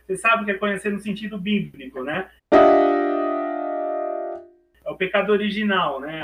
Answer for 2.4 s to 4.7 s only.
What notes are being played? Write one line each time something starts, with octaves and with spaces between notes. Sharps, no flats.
D4 F4 G4 D#5 E5 F#5